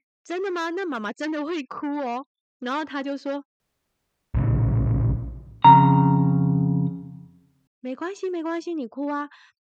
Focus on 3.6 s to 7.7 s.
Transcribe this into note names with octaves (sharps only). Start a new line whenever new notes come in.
A#1 A2 C#3
F2 C#3 A#5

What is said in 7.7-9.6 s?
：“没关系，没关系，你哭啊。”